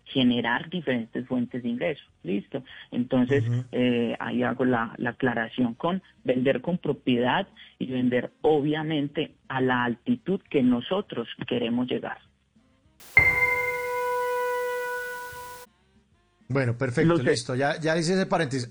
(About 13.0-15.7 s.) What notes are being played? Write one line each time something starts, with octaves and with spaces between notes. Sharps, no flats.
B4 C7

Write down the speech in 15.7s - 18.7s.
Bueno, perfecto, listo. Ya, ya hice ese paréntesis.